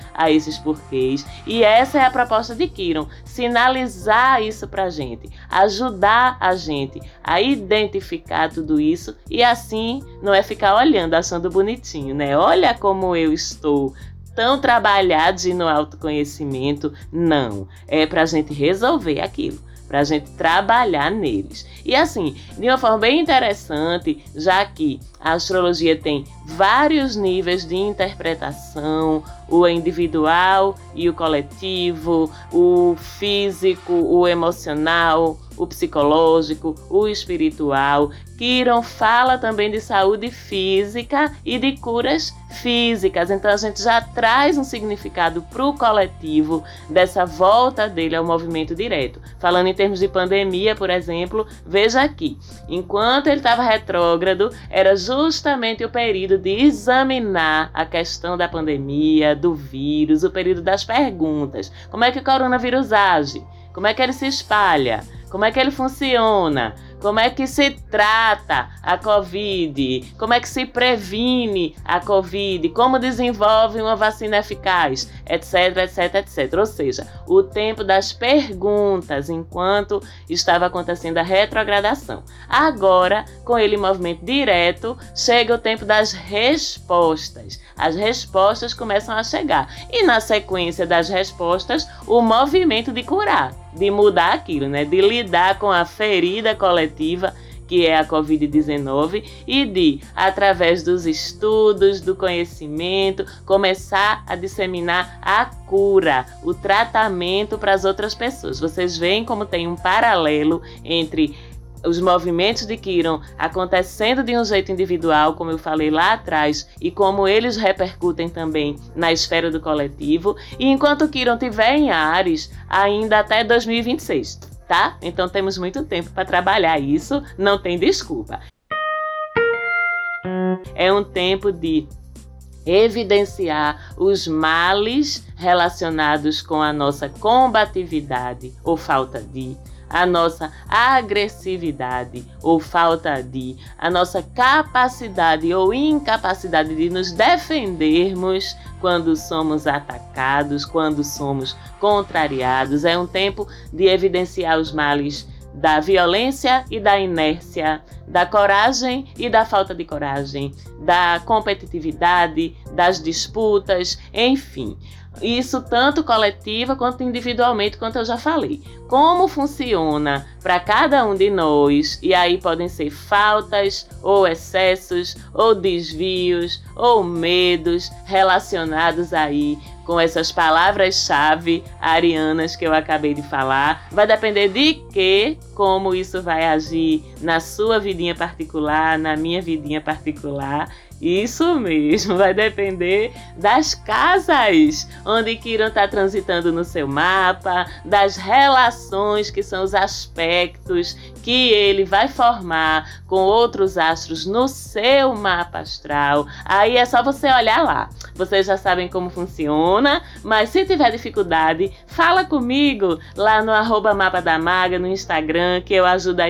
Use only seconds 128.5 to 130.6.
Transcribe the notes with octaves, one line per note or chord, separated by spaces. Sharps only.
D#5
A#4
F5
F#3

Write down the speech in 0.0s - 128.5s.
a esses porquês. E essa é a proposta de Kiron, sinalizar isso para a gente, ajudar a gente a identificar tudo isso e assim não é ficar olhando achando bonitinho, né? Olha como eu estou tão trabalhados no autoconhecimento, não. É para a gente resolver aquilo, para a gente trabalhar neles. E assim, de uma forma bem interessante, já que a astrologia tem vários níveis de interpretação, o individual e o coletivo, o físico, o emocional, o psicológico, o espiritual. Kiron fala também de saúde física e de curas físicas. Então a gente já traz um significado para o coletivo dessa volta dele ao movimento direto. Falando em termos de pandemia, por exemplo, veja aqui: enquanto ele estava retrógrado, era justamente o período de examinar a questão da pandemia, do vírus, o período das perguntas. Como é que o coronavírus age? Como é que ele se espalha? Como é que ele funciona? Como é que se trata a Covid? Como é que se previne a Covid? Como desenvolve uma vacina eficaz? Etc, etc, etc. Ou seja, o tempo das perguntas enquanto estava acontecendo a retrogradação. Agora, com ele em movimento direto, chega o tempo das respostas. As respostas começam a chegar. E na sequência das respostas, o movimento de curar de mudar aquilo, né? De lidar com a ferida coletiva que é a Covid-19 e de, através dos estudos, do conhecimento, começar a disseminar a cura, o tratamento para as outras pessoas. Vocês veem como tem um paralelo entre os movimentos de Kiron acontecendo de um jeito individual, como eu falei lá atrás, e como eles repercutem também na esfera do coletivo, e enquanto Kiron tiver em Ares, ainda até 2026. Tá? Então temos muito tempo para trabalhar isso, não tem desculpa.